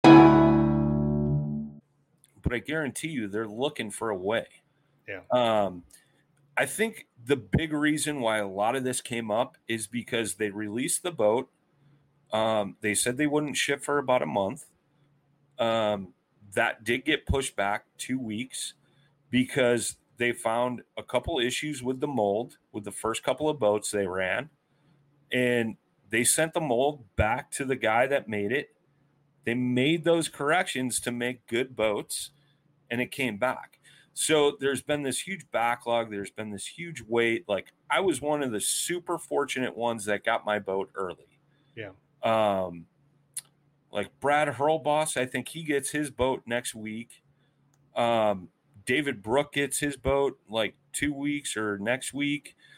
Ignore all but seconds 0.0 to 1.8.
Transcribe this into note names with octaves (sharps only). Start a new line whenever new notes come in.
D2 E4 F#5 G#5